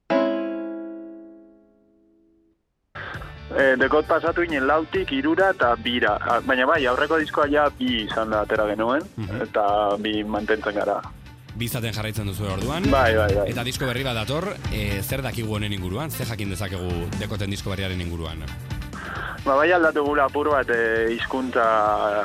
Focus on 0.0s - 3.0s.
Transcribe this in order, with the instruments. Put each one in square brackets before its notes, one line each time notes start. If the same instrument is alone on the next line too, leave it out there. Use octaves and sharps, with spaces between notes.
[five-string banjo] G#3 C4 C#4 E4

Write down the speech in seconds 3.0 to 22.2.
E, dekot pasatu ginen lautik, irura eta bira. A, Baina bai, aurreko diskoa ja bi izan da atera genuen, Mhm. eta bi mantentzen gara. Bizaten jarraitzen duzu orduan. Bai, bai, bai. Eta disko berri bat dator, e, zer dakigu honen inguruan, ze jakin dezakegu dekoten disko berriaren inguruan. Ba, bai aldatu gula apur bat e, hizkuntza